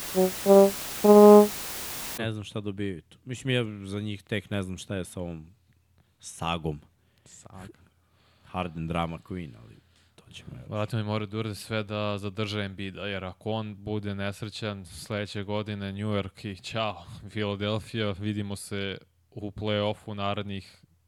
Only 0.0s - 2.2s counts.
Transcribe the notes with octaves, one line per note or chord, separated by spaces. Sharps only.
F#3
G3
G#3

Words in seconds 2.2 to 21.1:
ne znam šta dobijaju tu. Mislim, ja za njih tek ne znam šta je sa ovom sagom. Saga. Harden drama queen, ali to ćemo. Vratno mi moraju da urade sve da zadrže Embiida, jer ako on bude nesrećan sledeće godine New York i ćao, Philadelphia, vidimo se u play-offu narednih